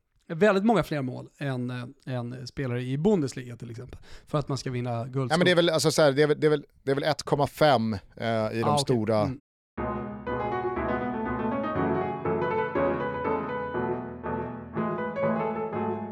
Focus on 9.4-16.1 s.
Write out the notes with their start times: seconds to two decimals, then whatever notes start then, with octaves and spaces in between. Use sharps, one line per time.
9.78 C#2 B2 G#3
10.27 C#2 B2 G#3 B4
10.40 G#4
10.52 F#4
10.64 F#4
10.76 C#2 B2 G#3 E4
10.88 B3
11.01 B3
11.14 A3
11.25 C#2 B2 G#3 B3
11.39 A3
11.51 C#4
11.63 D#4
11.75 F#2 C#3 E3 A3 F#4
11.95 F#4
12.01 G#4
12.25 F#2 C#3 E3 A3 A4
12.42 B4
12.51 A4
12.58 B4
12.75 E2 C#3 G#3 C#5
13.00 B4
13.14 B4
13.24 E2 C#3 G#3 A4
13.49 B4
13.74 E2 B2 F#3 A3
14.23 E2 B2 F#3 A3
14.73 A2 E3 G#3
14.98 B4
15.16 C#5
15.23 A2 E3 G#3 B4
15.36 G#4
15.40 A4
15.56 A4
15.73 G#2 F#3 A3 G#4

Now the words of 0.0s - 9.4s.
väldigt många fler mål än, äh, än spelare i Bundesliga till exempel. För att man ska vinna. Ja, men det är väl, alltså, så här, det är väl, det är väl, det är väl 1,5 eh, i de Ah, stora,